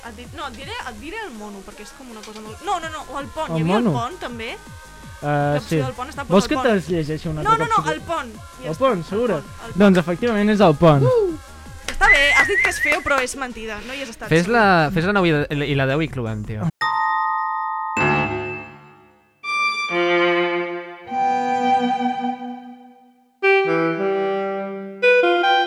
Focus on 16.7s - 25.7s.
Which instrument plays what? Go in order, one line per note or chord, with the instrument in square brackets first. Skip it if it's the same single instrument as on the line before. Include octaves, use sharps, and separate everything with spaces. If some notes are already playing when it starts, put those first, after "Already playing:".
[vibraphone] A5 A#5 C6 [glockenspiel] D#6 A#6
[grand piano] D2 G#2 [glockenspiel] E7
[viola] D6
F3
[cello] B3 G5
[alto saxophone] G4
E3
G3
B4
F4
G5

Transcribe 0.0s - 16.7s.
et di... no, et diré, et diré el mono, perquè és com una cosa molt... No, no, no, o el pont, El hi havia mono? el pont també. Uh, sí. del pont està, Vols que el pont. te'ls llegeixi una No, altra no, no, cop? el pont. Ja El està, pont, segura? El pont, el Doncs efectivament és el pont. pont. Està bé, has dit que és feo, però és mentida, no hi has estat. Fes la, fes la 9 i la, i la 10 i cloem, tio.